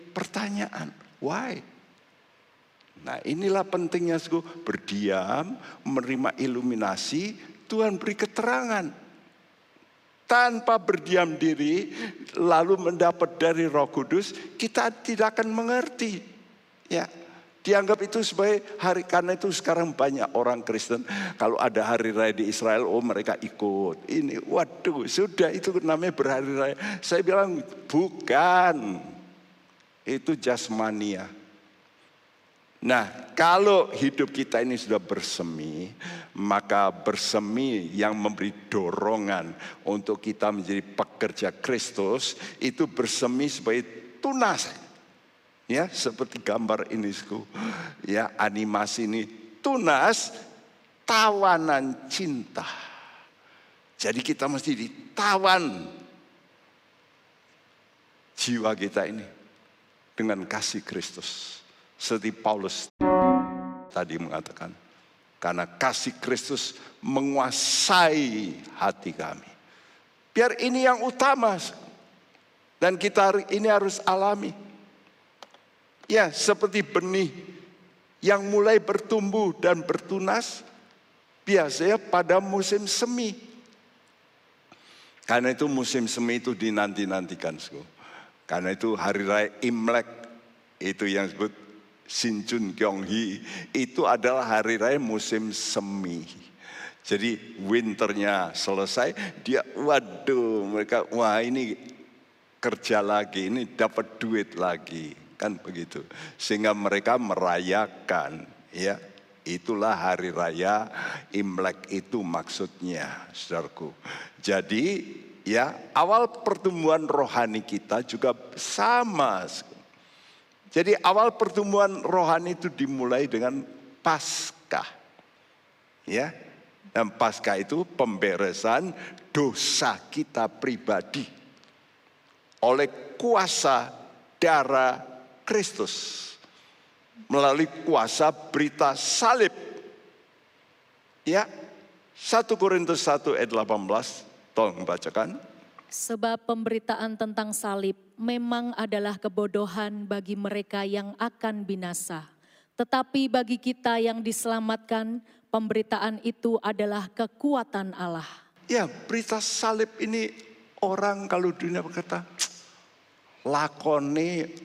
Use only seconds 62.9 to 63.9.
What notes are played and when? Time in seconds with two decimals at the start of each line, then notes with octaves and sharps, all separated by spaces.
63.01 F#3 D4
63.22 C4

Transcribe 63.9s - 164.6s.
tadi mengatakan, karena kasih Kristus menguasai hati kami. Biar ini yang utama dan kita ini harus alami. Ya, seperti benih yang mulai bertumbuh dan bertunas biasanya pada musim semi. Karena itu musim semi itu dinanti-nantikan. Karena itu hari raya Imlek itu yang disebut Sinjun Kyonghi itu adalah hari raya musim semi. Jadi winternya selesai, dia waduh mereka wah ini kerja lagi, ini dapat duit lagi kan begitu. Sehingga mereka merayakan ya Itulah hari raya Imlek itu maksudnya, saudaraku. Jadi ya awal pertumbuhan rohani kita juga sama. Jadi awal pertumbuhan rohani itu dimulai dengan Paskah. Ya. Dan Paskah itu pemberesan dosa kita pribadi oleh kuasa darah Kristus melalui kuasa berita salib. Ya, 1 Korintus 1 ayat 18, tolong bacakan. Sebab pemberitaan tentang salib memang adalah kebodohan bagi mereka yang akan binasa. Tetapi bagi kita yang diselamatkan, pemberitaan itu adalah kekuatan Allah. Ya berita salib ini orang kalau dunia berkata, lakoni